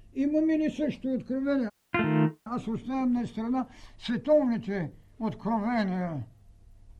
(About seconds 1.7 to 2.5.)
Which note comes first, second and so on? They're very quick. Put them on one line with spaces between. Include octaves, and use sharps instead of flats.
F4 A3 D#3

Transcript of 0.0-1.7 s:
Имаме ли също откровение?